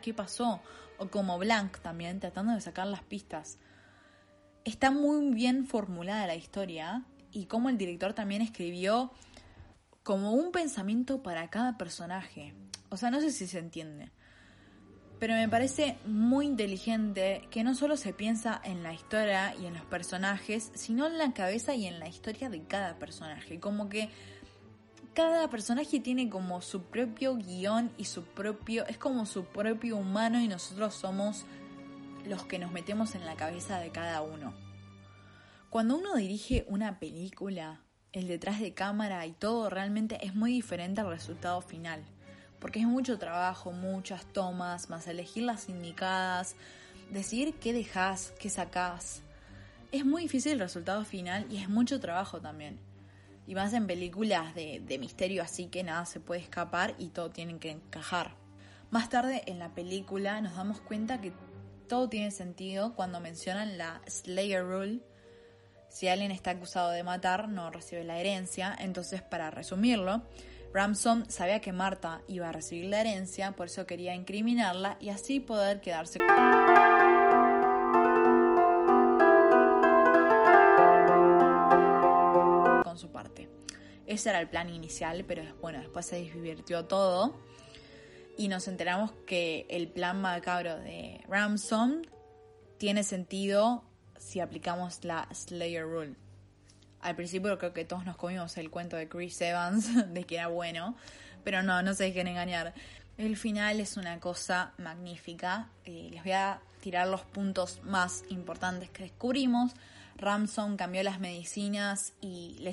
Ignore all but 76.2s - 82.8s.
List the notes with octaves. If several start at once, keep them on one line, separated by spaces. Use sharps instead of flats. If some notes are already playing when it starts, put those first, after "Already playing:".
Already playing: F4 A4
G4
B3
A4
F4
G4
F4
B3
B3
F4 A4
B4
A4
B3
F4
B3 G4
E4 G4
B3 B4
E4 C5
B4
E4
A4
E4 F4
G4
F3
F3
C4
F3 G4
F3
F3
B3 B4